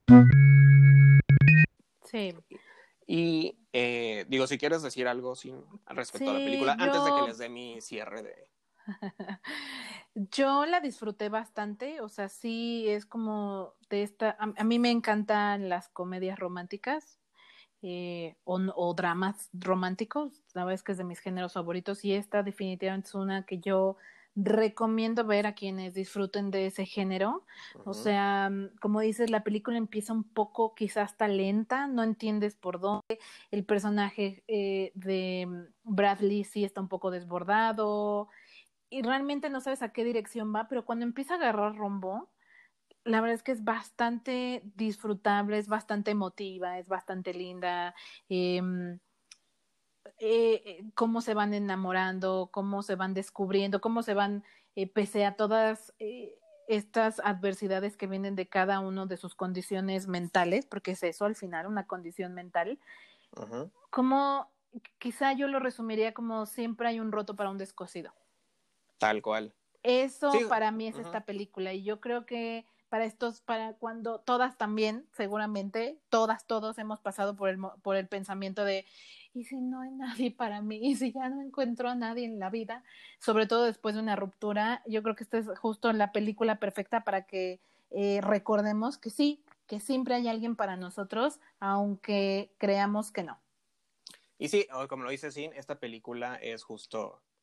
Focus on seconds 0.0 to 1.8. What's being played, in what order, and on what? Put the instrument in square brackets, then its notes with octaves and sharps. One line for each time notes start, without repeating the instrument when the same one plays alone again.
[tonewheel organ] B2 [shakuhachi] B3
[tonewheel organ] C#3
C#3
C#3
D#3